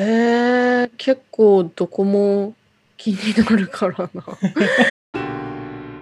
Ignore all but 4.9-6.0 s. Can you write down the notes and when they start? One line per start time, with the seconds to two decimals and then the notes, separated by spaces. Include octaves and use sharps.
5.14 B1 A#2 D3 F#4 G4 E7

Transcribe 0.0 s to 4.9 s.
えー、結構どこも気になるからな。